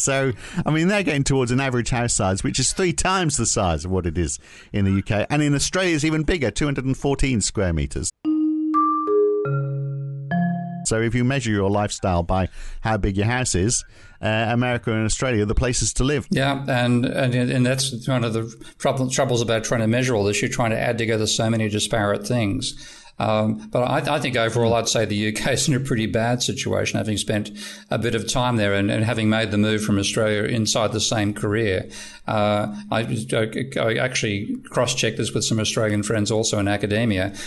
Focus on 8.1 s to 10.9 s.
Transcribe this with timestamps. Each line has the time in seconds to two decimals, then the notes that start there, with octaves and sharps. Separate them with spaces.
8.25 D#4
8.74 D6
9.07 G#4
9.45 C#3
10.31 F3